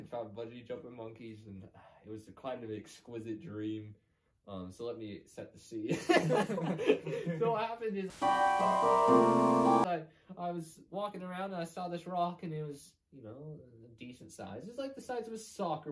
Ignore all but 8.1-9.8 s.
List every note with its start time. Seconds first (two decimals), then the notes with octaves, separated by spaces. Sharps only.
8.21 F#4 D5 G5 B5
8.59 C5 D#5 E5 B5
8.82 A#4 D5
9.07 C3 A3 A#3 F4
9.65 E4 G5 G#5 D6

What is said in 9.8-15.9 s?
I I was walking around and I saw this rock and it was you know a decent size. It's like the size of a soccer